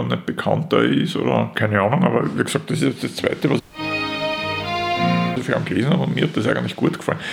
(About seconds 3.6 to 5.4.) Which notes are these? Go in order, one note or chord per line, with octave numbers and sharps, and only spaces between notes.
G#2 D#3 G#3 C#4 D#4 D#5
G2 D#3 G#3
F4 F5
A#2 F3 G#3 C4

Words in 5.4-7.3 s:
ich für ihn gelesen habe und mir hat das eigentlich gut gefallen.